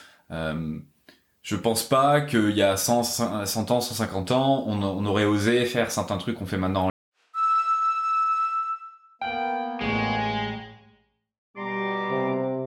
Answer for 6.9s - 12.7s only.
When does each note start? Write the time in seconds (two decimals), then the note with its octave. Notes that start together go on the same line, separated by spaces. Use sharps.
7.35 E6
9.22 A#3 B3 G5 F6 F#7
9.81 A1 G#3 G#4 G5 C#6
11.57 B2 G3 A#5 C6 D6
12.10 C3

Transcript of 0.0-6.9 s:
Euh, je pense pas qu'il y a 100, 100 ans, 150 ans, on, on aurait osé faire certains trucs qu'on fait maintenant en